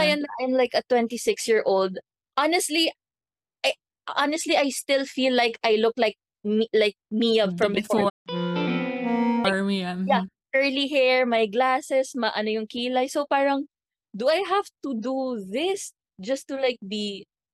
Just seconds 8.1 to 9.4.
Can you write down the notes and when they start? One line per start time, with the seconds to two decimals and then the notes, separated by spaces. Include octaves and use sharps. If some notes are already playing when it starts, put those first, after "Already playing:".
8.29 F3 B4
8.56 D4 A4
8.68 B3 C4
9.00 A#3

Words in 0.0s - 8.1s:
ngayon, na I'm like a 26-year-old. honestly, I honestly I still feel like I look like me, like Mia from before.